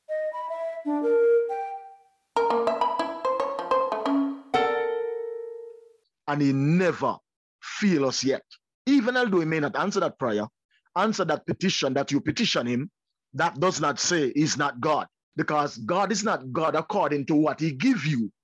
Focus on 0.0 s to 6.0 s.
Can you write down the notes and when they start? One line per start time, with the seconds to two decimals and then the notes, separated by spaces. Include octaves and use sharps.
0.09 D#5
0.33 B5
0.49 E5
0.85 D4
1.02 A#4
1.49 G5
2.36 A#4
2.50 A#3
2.67 E5
2.81 B5
2.99 E4
3.25 C5
3.40 C#5
3.59 F3
3.71 C5
3.92 A3
4.06 C#4
4.54 A4 A#4 F#5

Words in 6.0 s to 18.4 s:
and he never fail us yet. Even although he may not answer that prayer, answer that petition that you petition him, that does not say he's not God. Because God is not God according to what he give you,